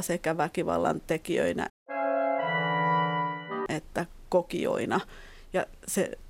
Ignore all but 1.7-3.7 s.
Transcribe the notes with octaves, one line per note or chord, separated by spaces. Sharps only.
C#4 C5 E5 F5 G#5
D3 E3 A#4 B5
G3 A#3 D4 G4 D5 D#5